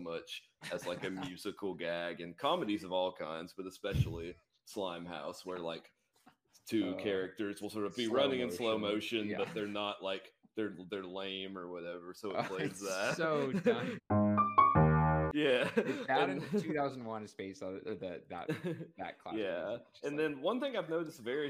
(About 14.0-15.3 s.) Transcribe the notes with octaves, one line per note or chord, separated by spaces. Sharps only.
G#2
D6
C#6
D#2